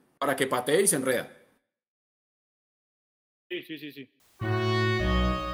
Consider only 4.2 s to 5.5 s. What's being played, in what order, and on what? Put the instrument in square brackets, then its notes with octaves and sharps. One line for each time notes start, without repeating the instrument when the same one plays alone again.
[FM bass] A2 [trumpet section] F#4
[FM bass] B1 [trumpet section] C#5 D#5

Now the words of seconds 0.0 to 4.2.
para que patee y se enreda. Sí, sí, sí, sí.